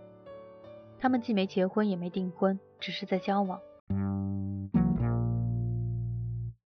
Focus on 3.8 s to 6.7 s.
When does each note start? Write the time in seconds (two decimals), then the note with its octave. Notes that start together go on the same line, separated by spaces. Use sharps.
3.90 G2
4.74 C2 E3 F#3 A#3
4.96 A#1 A#2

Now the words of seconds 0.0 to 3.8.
他们既没结婚也没订婚，只是在交往，